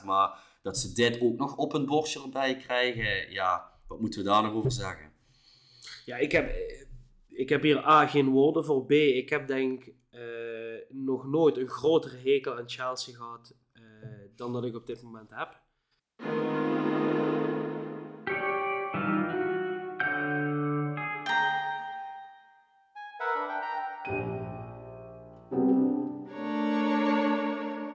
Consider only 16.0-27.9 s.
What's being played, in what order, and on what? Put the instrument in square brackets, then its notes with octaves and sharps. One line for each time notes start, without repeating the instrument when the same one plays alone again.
[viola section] D#3 G#3 A3 B3 C4 F4
[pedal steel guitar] G4 C#5 D5
E3 G3 D#4 F4
F#4
D3 C#5 F#5 G6
G#4
[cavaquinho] G5 A#5
[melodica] G#5
A#4 B4 E5 F#5
D4 B5
G5
G5 A#5
[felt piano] A#1 G4 D#7
C3 G3 B3 C4
D4
[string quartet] A3 D4 A#4 C#5